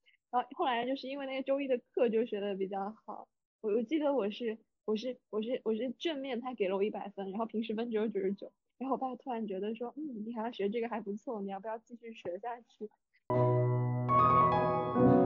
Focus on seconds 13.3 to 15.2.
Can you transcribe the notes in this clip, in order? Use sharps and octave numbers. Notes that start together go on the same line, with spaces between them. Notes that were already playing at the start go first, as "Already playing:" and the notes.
Already playing: B2 B3 D#4 B5
C#6
D#6
C#6
B5
G#5
C#3 F#3 B3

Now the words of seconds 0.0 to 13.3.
然后后来就是因为那个周易的课就学的比较好，我我记得我是我是我是我是正面他给了我一百分，然后平时分只有九十九。然后我爸突然觉得说，嗯，你还要学这个还不错，你要不要继续学下去？